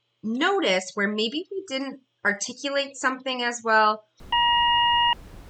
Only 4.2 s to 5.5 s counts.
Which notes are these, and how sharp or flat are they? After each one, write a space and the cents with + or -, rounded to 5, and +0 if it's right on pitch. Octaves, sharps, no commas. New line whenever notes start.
A#5 +35